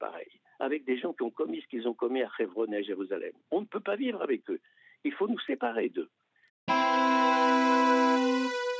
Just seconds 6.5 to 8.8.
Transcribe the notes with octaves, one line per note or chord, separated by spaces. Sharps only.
C4 E4 B4 G5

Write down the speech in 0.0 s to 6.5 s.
pareils, avec des gens qui ont commis ce qu'ils ont commis à Hebron et à Jérusalem. On ne peut pas vivre avec eux. Il faut nous séparer d'eux.